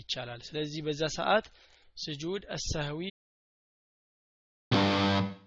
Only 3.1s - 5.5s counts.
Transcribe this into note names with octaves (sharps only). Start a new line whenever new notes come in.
B1 G2